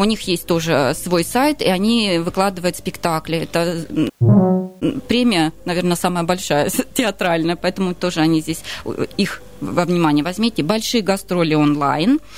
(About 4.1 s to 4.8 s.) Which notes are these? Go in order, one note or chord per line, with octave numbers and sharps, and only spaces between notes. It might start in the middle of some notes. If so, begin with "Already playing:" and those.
A#2
G#3
F#3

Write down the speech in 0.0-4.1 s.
У них есть тоже свой сайт, и они выкладывают спектакли. Это